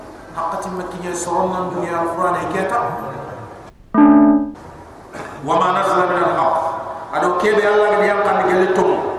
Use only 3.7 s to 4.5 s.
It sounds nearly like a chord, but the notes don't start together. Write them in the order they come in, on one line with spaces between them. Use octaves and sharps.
A3 D4 C#4